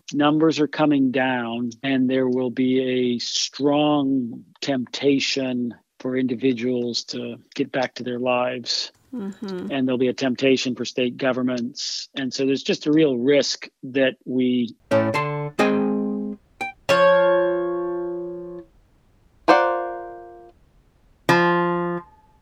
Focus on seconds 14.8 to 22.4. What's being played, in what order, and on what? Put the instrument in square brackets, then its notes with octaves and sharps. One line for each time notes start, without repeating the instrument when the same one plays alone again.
[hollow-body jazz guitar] A2 A3 C#4
D3 A5 C6
G#3 C4 G#4 D#5 G5 G#5
G5
[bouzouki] F3 C#5
[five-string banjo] F4 A#4 C5 D5 F#5
[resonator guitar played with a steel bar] F3